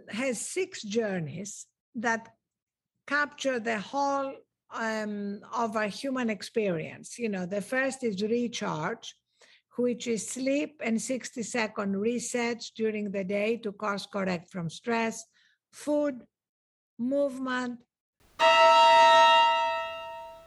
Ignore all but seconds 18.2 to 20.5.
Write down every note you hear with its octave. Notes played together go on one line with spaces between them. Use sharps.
E5 A#5